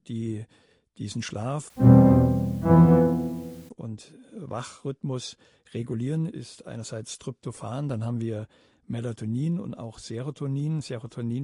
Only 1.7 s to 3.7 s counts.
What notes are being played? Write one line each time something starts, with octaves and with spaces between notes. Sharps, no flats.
E2 B2 G3 C4
F2 E3 B3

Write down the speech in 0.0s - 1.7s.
die diesen Schlaf-